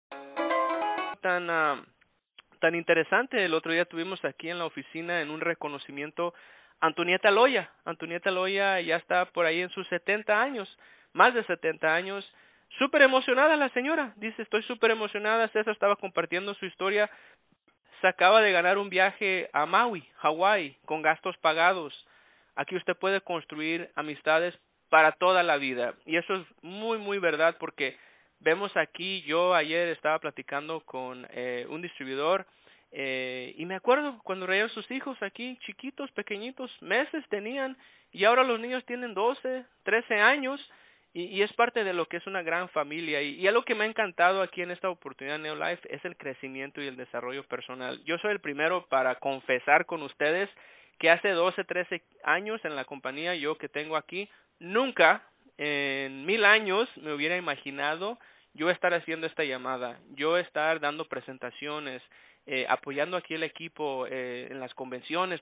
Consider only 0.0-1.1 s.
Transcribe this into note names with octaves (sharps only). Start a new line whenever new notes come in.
C#3
C#4 E4 D5
C5 E5 F5 C6
F#3 E4
G#4
F#4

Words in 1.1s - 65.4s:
tan, ah, tan interesante. El otro día tuvimos aquí en la oficina en un reconocimiento Antonieta Loya. Antonieta Loya ya está por ahí en sus 70 años, más de 70 años. Súper emocionada la señora. Dice, estoy súper emocionada. César estaba compartiendo su historia. Se acaba de ganar un viaje a Maui, Hawái, con gastos pagados. Aquí usted puede construir amistades para toda la vida. Y eso es muy, muy verdad porque vemos aquí, yo ayer estaba platicando con eh, un distribuidor eh, y me acuerdo cuando reían sus hijos aquí, chiquitos, pequeñitos, meses tenían y ahora los niños tienen 12, 13 años y, y es parte de lo que es una gran familia. Y, y algo que me ha encantado aquí en esta oportunidad Neolife es el crecimiento y el desarrollo personal. Yo soy el primero para confesar con ustedes que hace 12, 13 años en la compañía yo que tengo aquí, nunca en mil años me hubiera imaginado yo estar haciendo esta llamada, yo estar dando presentaciones, eh, apoyando aquí el equipo eh, en las convenciones,